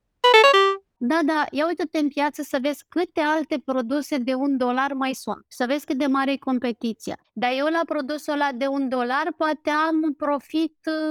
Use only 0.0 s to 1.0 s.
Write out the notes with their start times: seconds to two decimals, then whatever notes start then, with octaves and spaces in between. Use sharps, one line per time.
0.24 B4
0.34 A4
0.44 C#5
0.53 G4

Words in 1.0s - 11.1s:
Da, da, ia uite-te în piață să vezi câte alte produse de 1 dolar mai sunt, să vezi cât de mare e competiția. Dar eu la produsul ăla de 1 dolar poate am un profit